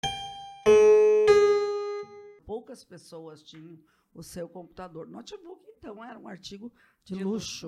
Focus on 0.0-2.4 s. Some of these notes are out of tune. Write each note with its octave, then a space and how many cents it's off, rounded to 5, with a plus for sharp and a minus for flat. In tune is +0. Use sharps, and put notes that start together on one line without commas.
G5 +20
G#3 +45
G#4 -20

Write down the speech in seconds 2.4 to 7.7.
poucas pessoas tinham o seu computador. Notebook, então, era um artigo de, de luxo.